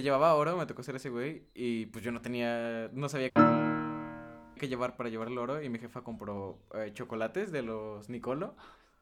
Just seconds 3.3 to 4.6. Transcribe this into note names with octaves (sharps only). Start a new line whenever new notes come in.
A#2 D#3 E6